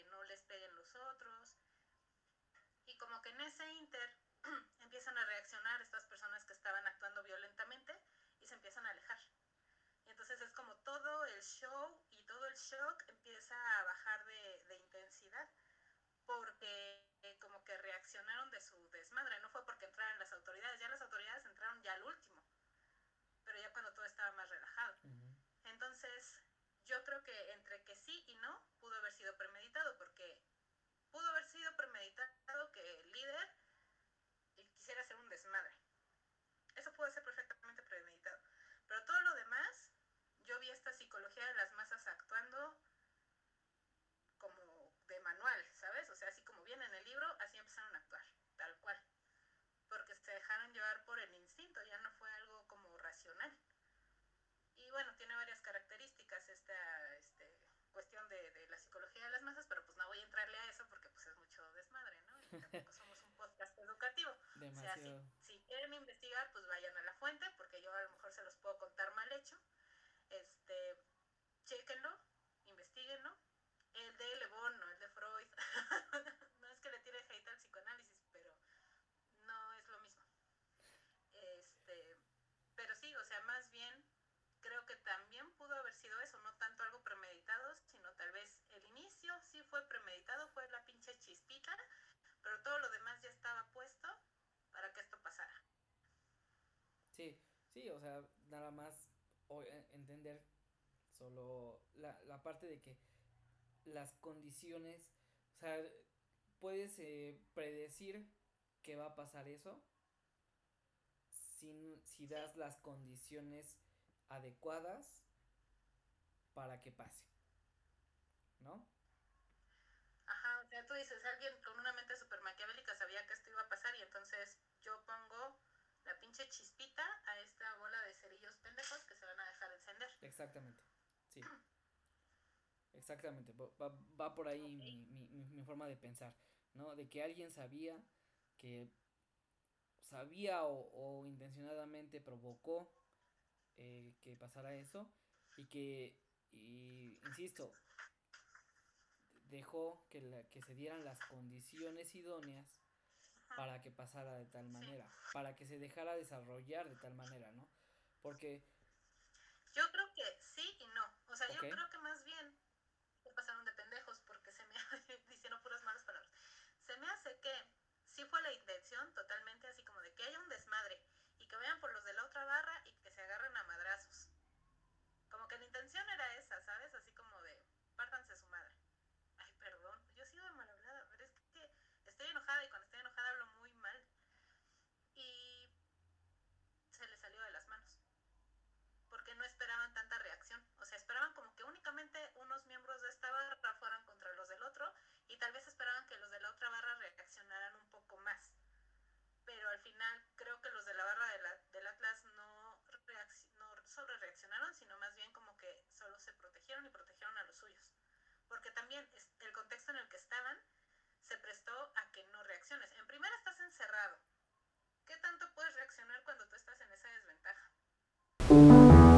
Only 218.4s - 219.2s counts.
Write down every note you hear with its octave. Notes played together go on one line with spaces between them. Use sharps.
D3
B3
E2